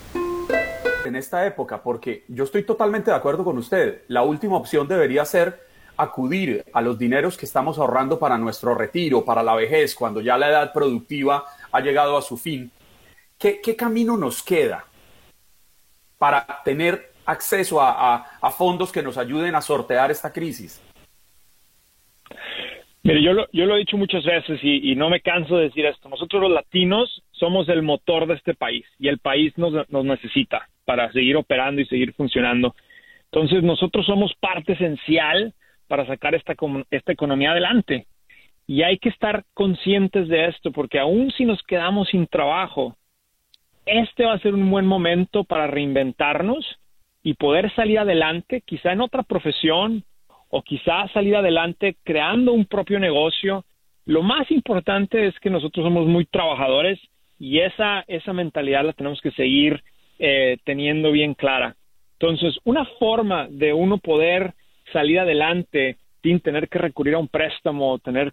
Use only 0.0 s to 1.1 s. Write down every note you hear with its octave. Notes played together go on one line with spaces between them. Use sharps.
F4
C5 E5
B4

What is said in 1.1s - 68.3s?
en esta época? Porque yo estoy totalmente de acuerdo con usted. La última opción debería ser acudir a los dineros que estamos ahorrando para nuestro retiro, para la vejez, cuando ya la edad productiva ha llegado a su fin. ¿Qué, camino nos queda para tener acceso a, fondos que nos ayuden a sortear esta crisis? Mire, yo lo, he dicho muchas veces y, no me canso de decir esto. Nosotros los latinos somos el motor de este país y el país nos necesita para seguir operando y seguir funcionando. Entonces nosotros somos parte esencial para sacar esta, esta economía adelante. Y hay que estar conscientes de esto porque aun si nos quedamos sin trabajo, este va a ser un buen momento para reinventarnos y poder salir adelante, quizá en otra profesión o quizá salir adelante creando un propio negocio. Lo más importante es que nosotros somos muy trabajadores y esa, esa mentalidad la tenemos que seguir eh, teniendo bien clara. Entonces, una forma de uno poder salir adelante sin tener que recurrir a un préstamo, tener